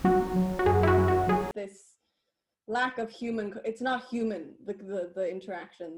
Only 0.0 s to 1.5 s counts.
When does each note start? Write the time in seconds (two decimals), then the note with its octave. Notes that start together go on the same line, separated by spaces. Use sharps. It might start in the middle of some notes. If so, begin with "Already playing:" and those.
0.04 F#3 F#4
0.36 F#3
0.59 F#4
0.66 F#2 G#4
0.83 E4
0.87 F#4
0.98 F#3
1.08 F#4
1.28 F#3 G#4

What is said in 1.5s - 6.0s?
this lack of human. It's not human the the, the interaction